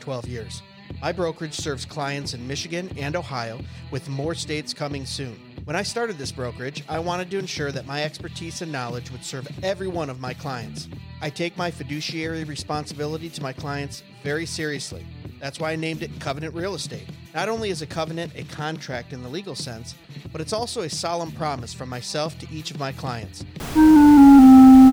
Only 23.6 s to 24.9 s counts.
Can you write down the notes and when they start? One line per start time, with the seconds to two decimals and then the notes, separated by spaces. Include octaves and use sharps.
23.75 D#4
23.96 D4
24.17 C#4
24.39 C4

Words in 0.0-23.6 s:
12 years. My brokerage serves clients in Michigan and Ohio, with more states coming soon. When I started this brokerage, I wanted to ensure that my expertise and knowledge would serve every one of my clients. I take my fiduciary responsibility to my clients very seriously. That's why I named it Covenant Real Estate. Not only is a covenant a contract in the legal sense, but it's also a solemn promise from myself to each of my clients.